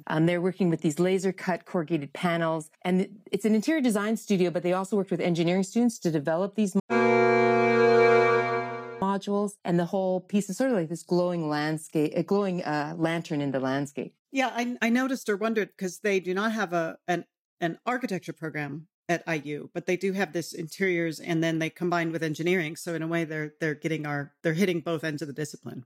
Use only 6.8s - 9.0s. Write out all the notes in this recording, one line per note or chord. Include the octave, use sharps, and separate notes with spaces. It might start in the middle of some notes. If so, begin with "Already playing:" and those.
B2 A#3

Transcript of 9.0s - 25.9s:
modules, and the whole piece is sort of like this glowing landscape, a glowing uh, lantern in the landscape. Yeah, I, I noticed or wondered because they do not have a an an architecture program at IU, but they do have this interiors and then they combine with engineering. So in a way, they're, they're getting our, they're hitting both ends of the discipline,